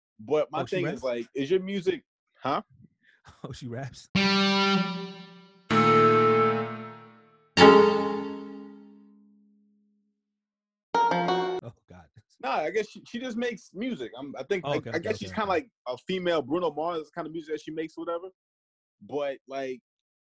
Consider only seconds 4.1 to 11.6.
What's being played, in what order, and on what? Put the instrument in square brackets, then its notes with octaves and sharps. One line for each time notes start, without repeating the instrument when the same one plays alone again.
[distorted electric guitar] G3
[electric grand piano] A#2 D#3 A3 [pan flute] A4
[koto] G#3 C#4 A4 A5 A#5
[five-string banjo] A#4
F3
F#4